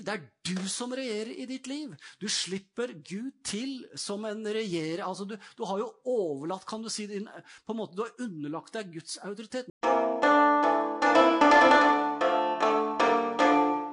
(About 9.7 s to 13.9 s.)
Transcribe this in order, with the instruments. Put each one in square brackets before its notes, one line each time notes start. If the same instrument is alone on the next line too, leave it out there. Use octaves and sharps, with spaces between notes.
[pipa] C3 E3 A#3
D3 A3 D4
E3 A3
E3 A#3 D4
C4 E4
D3 D4 F4
A3
D4 F4
C4 E4
D4
D3 A3
D3 F3 A3
D3 A3
D3 G3 A#3
D3 F3 A#3 D4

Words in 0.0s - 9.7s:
Det er du som regjerer i ditt liv. Du slipper Gud til som en regjerer. Altså, du, du, har jo overlatt, kan du si, din, på en måte, du har underlagt deg Guds autoritet.